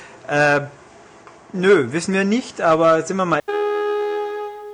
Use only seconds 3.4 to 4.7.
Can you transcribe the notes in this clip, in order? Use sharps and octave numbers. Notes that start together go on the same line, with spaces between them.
G#4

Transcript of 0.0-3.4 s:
Äh, nö, wissen wir nicht, aber sind wir mal